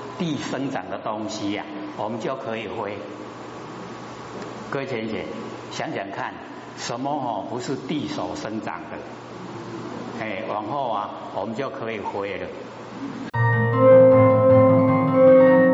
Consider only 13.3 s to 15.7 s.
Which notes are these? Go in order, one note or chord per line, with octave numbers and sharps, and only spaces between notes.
A#2 A#5
A3
C4 C6
F3
A2 C6
C4
A2 C6
F3
C#6
D#3 C6
C4
C#6
D#4
A#5
F#3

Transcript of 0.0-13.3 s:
地生长的东西呀，我们就可以飞。各位姐姐想想看，什么哦不是地所生长的？哎，往后啊，我们就可以飞了。